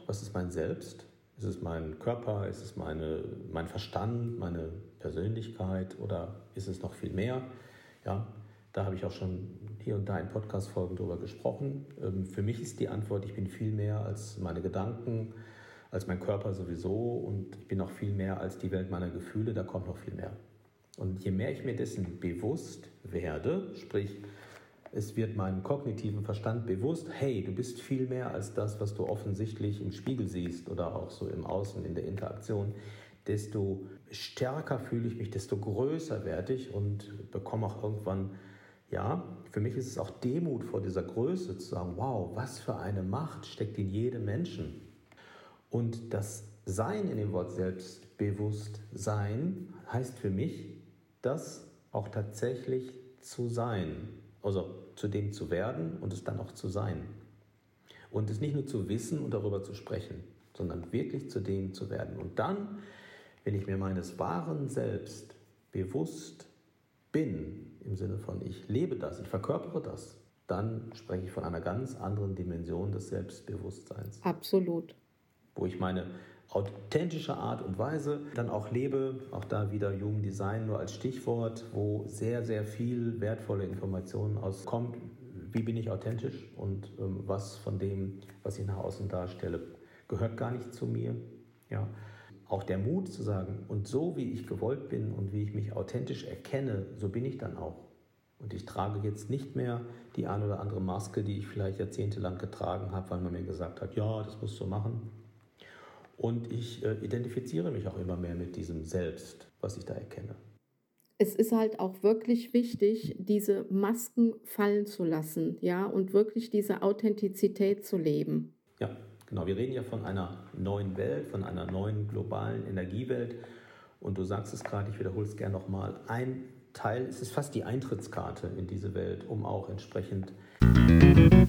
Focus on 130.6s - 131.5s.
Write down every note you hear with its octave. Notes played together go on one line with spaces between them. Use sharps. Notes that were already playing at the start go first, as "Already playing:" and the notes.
A#1
A#1
E2
D#2 C#3 F3
D#2 G#2 C#3 E3
C2 A#2 F#3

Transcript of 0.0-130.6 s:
Was ist mein Selbst? Ist es mein Körper? Ist es meine, mein Verstand, meine Persönlichkeit oder ist es noch viel mehr? Ja, da habe ich auch schon hier und da in Podcast-Folgen drüber gesprochen. Ähm, für mich ist die Antwort, ich bin viel mehr als meine Gedanken, als mein Körper sowieso und ich bin auch viel mehr als die Welt meiner Gefühle, da kommt noch viel mehr. Und je mehr ich mir dessen bewusst werde, sprich, es wird meinem kognitiven Verstand bewusst, hey, du bist viel mehr als das, was du offensichtlich im Spiegel siehst oder auch so im Außen in der Interaktion, desto stärker fühle ich mich, desto größer werde ich und bekomme auch irgendwann, ja, für mich ist es auch Demut vor dieser Größe zu sagen, wow, was für eine Macht steckt in jedem Menschen. Und das Sein in dem Wort Selbstbewusstsein heißt für mich, das auch tatsächlich zu sein. Also zu dem zu werden und es dann auch zu sein. Und es nicht nur zu wissen und darüber zu sprechen, sondern wirklich zu dem zu werden. Und dann, wenn ich mir meines wahren Selbst bewusst bin, im Sinne von ich lebe das, ich verkörpere das, dann spreche ich von einer ganz anderen Dimension des Selbstbewusstseins. Absolut. Wo ich meine authentische Art und Weise dann auch lebe. Auch da wieder Human Design nur als Stichwort, wo sehr, sehr viel wertvolle Informationen auskommt. Wie bin ich authentisch und ähm, was von dem, was ich nach außen darstelle, gehört gar nicht zu mir. Ja. Auch der Mut zu sagen, und so wie ich gewollt bin und wie ich mich authentisch erkenne, so bin ich dann auch. Und ich trage jetzt nicht mehr die ein oder andere Maske, die ich vielleicht jahrzehntelang getragen habe, weil man mir gesagt hat, ja, das musst du machen. Und ich äh, identifiziere mich auch immer mehr mit diesem Selbst, was ich da erkenne. Es ist halt auch wirklich wichtig, diese Masken fallen zu lassen, ja, und wirklich diese Authentizität zu leben. Ja, genau. Wir reden ja von einer neuen Welt, von einer neuen globalen Energiewelt. Und du sagst es gerade, ich wiederhole es gerne nochmal. Ein Teil, es ist fast die Eintrittskarte in diese Welt, um auch entsprechend